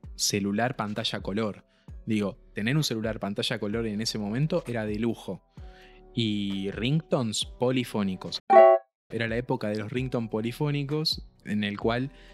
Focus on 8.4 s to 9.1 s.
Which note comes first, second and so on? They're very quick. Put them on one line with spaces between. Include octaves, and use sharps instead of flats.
G5 F#4 E5 C#5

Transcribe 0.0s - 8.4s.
celular pantalla color. Digo, tener un celular pantalla color en ese momento era de lujo. y ringtones polifónicos.